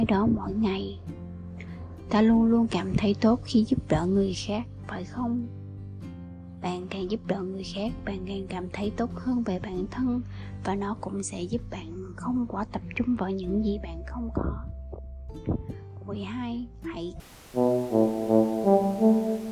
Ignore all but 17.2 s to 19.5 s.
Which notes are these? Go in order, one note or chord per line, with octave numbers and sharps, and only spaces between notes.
B2
A2
A2
G3
A3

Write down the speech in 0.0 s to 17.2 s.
đó mỗi ngày. Ta luôn luôn cảm thấy tốt khi giúp đỡ người khác, phải không? Bạn càng giúp đỡ người khác, bạn càng cảm thấy tốt hơn về bản thân và nó cũng sẽ giúp bạn không quá tập trung vào những gì bạn không có. 12. Hãy